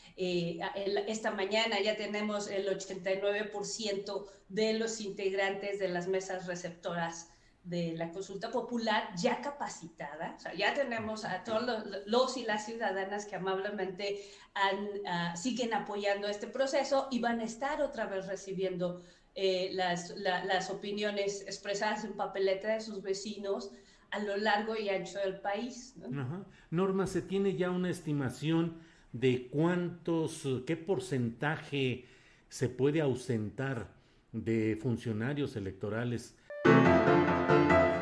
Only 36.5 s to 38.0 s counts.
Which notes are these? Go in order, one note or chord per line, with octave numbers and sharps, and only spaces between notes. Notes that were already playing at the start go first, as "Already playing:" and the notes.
Already playing: D5
C3 E3 A3
F2 E5
D3 F3
F2
D3 F3
F2 E5